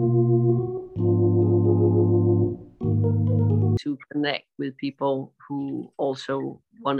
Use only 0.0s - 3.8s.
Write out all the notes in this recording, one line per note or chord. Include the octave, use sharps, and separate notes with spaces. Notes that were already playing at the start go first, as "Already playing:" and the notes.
Already playing: B2 A#3 F4
F#4
G#2 F3 B3 D4 F4
G#4
G#4
G#2 D#3 A#3 F#4
A#4
B4
A#4
G#4
F#4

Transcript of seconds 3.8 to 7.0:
to connect with people who also want